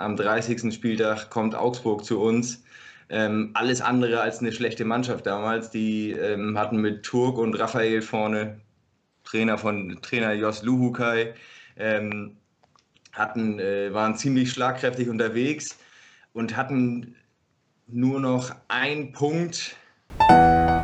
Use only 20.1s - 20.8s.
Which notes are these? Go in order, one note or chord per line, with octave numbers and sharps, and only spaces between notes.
A5
E2 E3 F#5
F#5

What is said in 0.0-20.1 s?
Am 30. Spieltag kommt Augsburg zu uns. Ähm, alles andere als eine schlechte Mannschaft damals. Die ähm, hatten mit Turk und Raphael vorne, Trainer von Trainer Jos Luhukai, ähm, hatten, äh, waren ziemlich schlagkräftig unterwegs und hatten nur noch einen Punkt